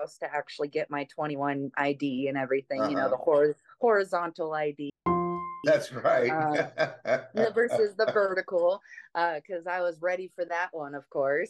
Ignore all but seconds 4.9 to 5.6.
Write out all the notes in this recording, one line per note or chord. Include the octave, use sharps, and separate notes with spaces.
F3 C6